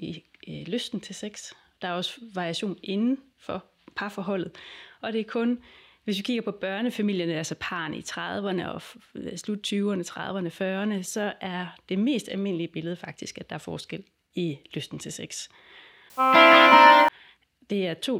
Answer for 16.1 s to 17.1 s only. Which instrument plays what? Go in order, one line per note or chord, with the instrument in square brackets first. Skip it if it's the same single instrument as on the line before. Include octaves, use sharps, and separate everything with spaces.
[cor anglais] C4
[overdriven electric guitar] D4 [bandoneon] E4 F5
[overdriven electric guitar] D4 [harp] D#6
[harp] D#4 A#5 [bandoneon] C6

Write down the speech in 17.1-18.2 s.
det er to